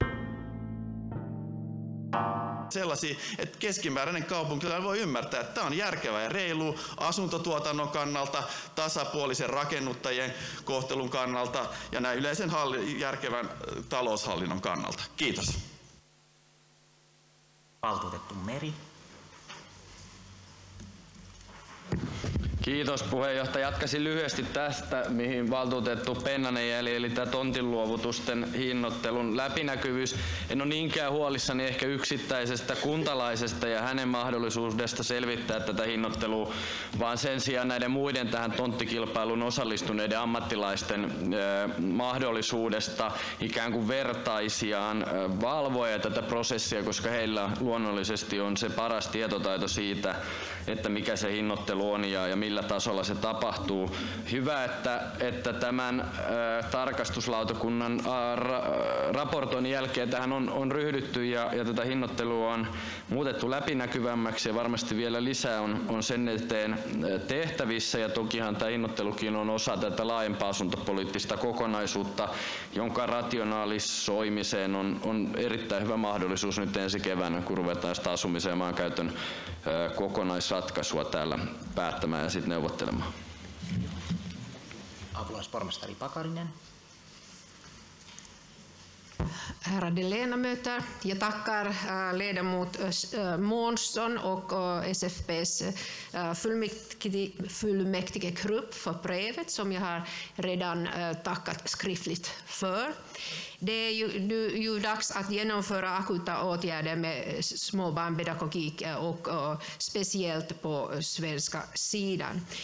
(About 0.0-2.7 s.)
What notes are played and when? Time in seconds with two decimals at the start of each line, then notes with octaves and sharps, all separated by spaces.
0.01 A1 A2 A#3 C4
1.15 A2 D#3 G3
2.13 G2 A#2 F#3